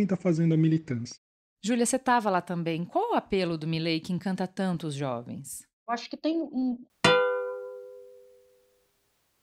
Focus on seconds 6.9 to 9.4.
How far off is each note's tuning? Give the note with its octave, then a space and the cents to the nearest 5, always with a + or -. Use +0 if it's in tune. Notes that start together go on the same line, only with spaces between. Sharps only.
G4 +35 B4 +20 F5 -5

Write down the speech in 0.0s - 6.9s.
está fazendo a militância. Júlia, você estava lá também. Qual o apelo do Milley que encanta tanto os jovens? Eu acho que tem um,